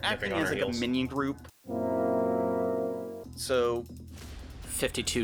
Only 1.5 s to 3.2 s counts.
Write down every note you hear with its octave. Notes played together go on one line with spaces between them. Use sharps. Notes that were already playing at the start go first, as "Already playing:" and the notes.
F#2 A#2 A#3 C4 E4